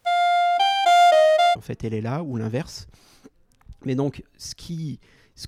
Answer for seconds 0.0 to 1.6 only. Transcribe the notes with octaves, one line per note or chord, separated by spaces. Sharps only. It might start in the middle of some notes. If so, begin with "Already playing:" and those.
F5
G5
F5
D#5
F5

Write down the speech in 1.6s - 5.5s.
en fait elle est là, ou l'inverse. Mais donc, ce, qui, ce